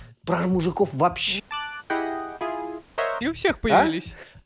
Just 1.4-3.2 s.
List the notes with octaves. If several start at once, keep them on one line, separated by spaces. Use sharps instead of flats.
A5 D6 F#6
E4 G4 G#4 D#5 F#5 G5
E4 F4 G#4
A#4 C5 C#5 D#5 E5 F#5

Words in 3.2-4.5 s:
Не у всех появились. А?